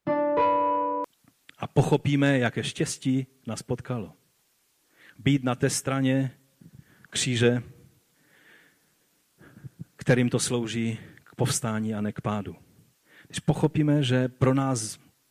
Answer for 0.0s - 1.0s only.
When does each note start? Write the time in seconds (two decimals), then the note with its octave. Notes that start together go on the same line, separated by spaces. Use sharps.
0.07 D4
0.37 B4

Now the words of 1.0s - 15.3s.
a pochopíme, jaké štěstí nás potkalo. Být na té straně kříže, kterým to slouží k povstání a ne k pádu. Když pochopíme, že pro nás